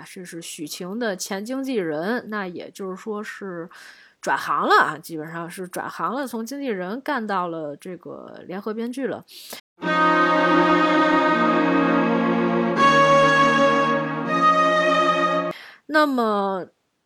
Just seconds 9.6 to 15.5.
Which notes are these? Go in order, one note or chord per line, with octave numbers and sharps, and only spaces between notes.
F3 C#4 D#4
F3 A#3 C#4
D#3 A#3 C#4 C#5
F3 C#4 D#5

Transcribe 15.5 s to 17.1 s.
那么。